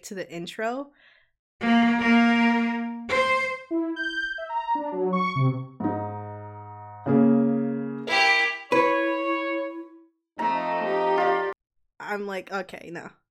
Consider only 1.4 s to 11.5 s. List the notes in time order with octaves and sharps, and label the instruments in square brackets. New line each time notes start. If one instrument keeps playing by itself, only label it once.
[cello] A#3
A#3 A#4
C5
[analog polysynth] E4
G6
E5
A#5
D4
F#3
C#6
C3
[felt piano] G#2 D#4
C#3 A#3 G#4
[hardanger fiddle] E4 G4 [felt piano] A#4
[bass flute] E4 [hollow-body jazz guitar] B4 [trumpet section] C#5
[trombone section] F2 C4 D#4 [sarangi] A3 [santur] A#5
[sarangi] G4
[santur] F4 D5